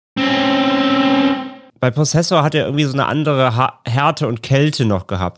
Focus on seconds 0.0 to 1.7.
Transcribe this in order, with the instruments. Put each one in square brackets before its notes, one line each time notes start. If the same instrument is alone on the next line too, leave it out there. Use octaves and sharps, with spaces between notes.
[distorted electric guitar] C4 C#4